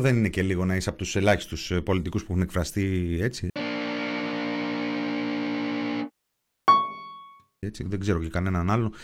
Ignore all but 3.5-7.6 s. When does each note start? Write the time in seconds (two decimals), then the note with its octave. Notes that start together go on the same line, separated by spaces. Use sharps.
3.56 A#3 D4
6.68 C#6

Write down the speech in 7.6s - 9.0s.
έτσι. Δεν ξέρω και κανέναν άλλο.